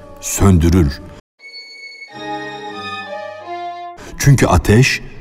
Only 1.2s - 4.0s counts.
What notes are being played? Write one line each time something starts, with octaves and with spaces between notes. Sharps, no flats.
C#7
C#2 G#3 D#4 A4 G#5 A#6
G2 G5 D#6 A6
D5 D#5 G#5
F4 F5